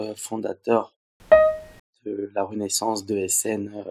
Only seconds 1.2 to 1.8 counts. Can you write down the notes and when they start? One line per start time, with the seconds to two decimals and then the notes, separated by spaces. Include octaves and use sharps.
1.32 D#5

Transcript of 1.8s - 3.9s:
de la renaissance de SN